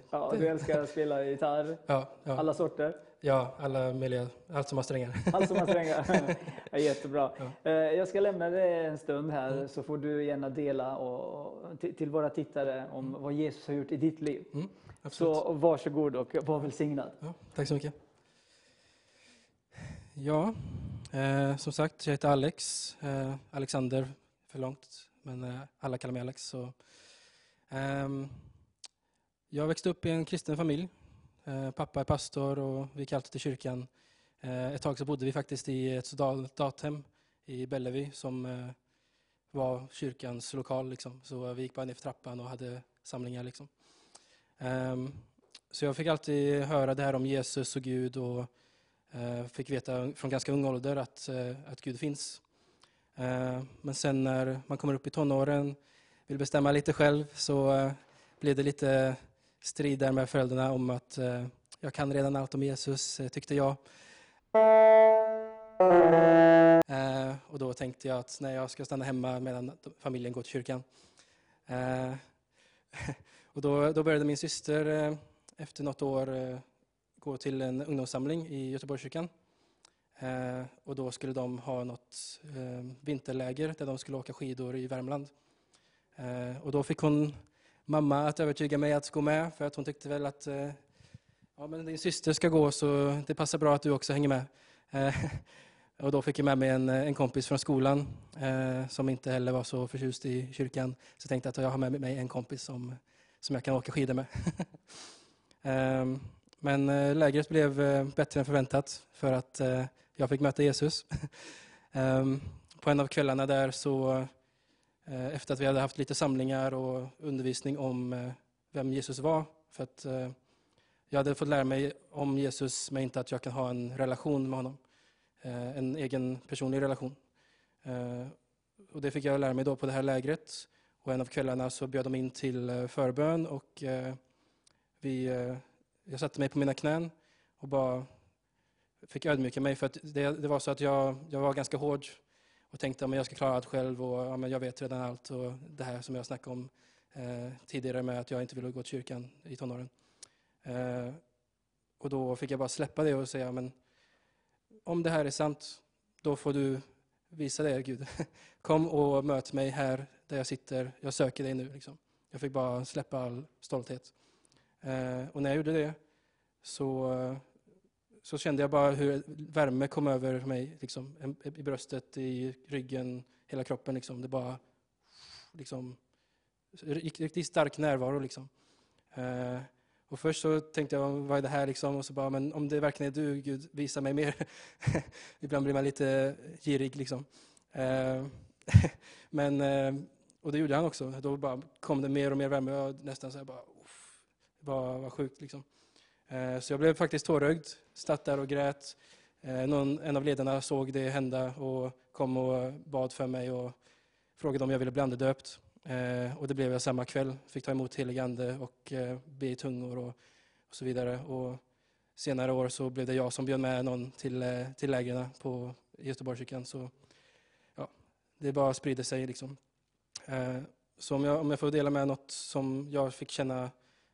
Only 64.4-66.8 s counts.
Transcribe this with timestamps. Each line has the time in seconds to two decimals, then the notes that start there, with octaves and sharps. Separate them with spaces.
64.55 A3
65.80 F#3
65.91 F3
66.01 E3
66.12 E3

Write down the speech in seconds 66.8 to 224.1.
Och då tänkte jag att nej, jag ska stanna hemma medan familjen går till kyrkan. Och då, då började min syster efter något år gå till en ungdomssamling i Göteborgskyrkan. Eh, och då skulle de ha något eh, vinterläger där de skulle åka skidor i Värmland. Eh, och då fick hon mamma att övertyga mig att gå med för att hon tyckte väl att eh, ja, men din syster ska gå så det passar bra att du också hänger med. Eh, och då fick jag med mig en, en kompis från skolan eh, som inte heller var så förtjust i kyrkan. Så jag tänkte att jag har med mig en kompis som, som jag kan åka skidor med. Ehm, men eh, lägret blev bättre än förväntat för att eh, jag fick möta Jesus. Ehm, på en av kvällarna där så, eh, efter att vi hade haft lite samlingar och undervisning om eh, vem Jesus var, för att eh, jag hade fått lära mig om Jesus, men inte att jag kan ha en relation med honom. En egen personlig relation. Och det fick jag lära mig då på det här lägret. Och en av kvällarna så bjöd de in till förbön och vi, jag satte mig på mina knän och bara fick ödmjuka mig. För att det, det var så att jag, jag var ganska hård och tänkte att jag ska klara allt själv och ja, men jag vet redan allt. Och det här som jag snackade om eh, tidigare med att jag inte ville gå till kyrkan i tonåren. Eh, och då fick jag bara släppa det och säga, men om det här är sant, då får du visa det, Gud. Kom och möt mig här där jag sitter. Jag söker dig nu. Liksom. Jag fick bara släppa all stolthet. Eh, och när jag gjorde det så, så kände jag bara hur värme kom över mig. Liksom, I bröstet, i ryggen, hela kroppen. Liksom. Det bara liksom, riktigt stark närvaro. Liksom. Eh, och först så tänkte jag, vad är det här liksom? Och så bara, men om det verkligen är du, Gud, visa mig mer. Ibland blir man lite girig liksom. Eh, men, eh, och det gjorde han också. Då bara kom det mer och mer värme. Och nästan så här bara, uff, det bara var sjukt liksom. Eh, Så jag blev faktiskt tårögd, satt där och grät. Eh, någon, en av ledarna såg det hända och kom och bad för mig och frågade om jag ville bli andedöpt. Eh, och det blev jag samma kväll. Fick ta emot helig ande och eh, be i tungor och, och så vidare. Och senare år så blev det jag som bjöd med någon till, till lägren på Göteborgskyrkan. Så ja, det bara sprider sig liksom. Så om jag, om jag får dela med något som jag fick känna